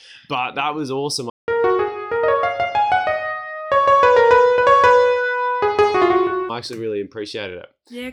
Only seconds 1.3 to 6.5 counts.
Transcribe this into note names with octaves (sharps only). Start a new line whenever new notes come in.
A#4
F#4
G#4
A#4
D#5
C#5
F5
F5
G#5
F#5
D#5
C#5
C#5
B4
A#4
B4
B4
C#5
B4
G#4
G#4
F#4
F4
F#4
F#4